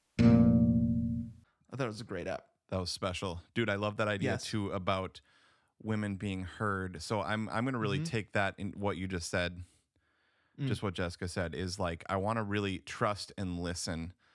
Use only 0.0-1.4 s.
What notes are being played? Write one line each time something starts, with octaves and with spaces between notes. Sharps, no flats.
F1 A#2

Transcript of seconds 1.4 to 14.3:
I thought it was a great app. That was special. Dude, I love that idea Yes. too about women being heard. So I'm I'm gonna really Mm-hmm. take that in what you just said, Mm. just what Jessica said, is like I want to really trust and listen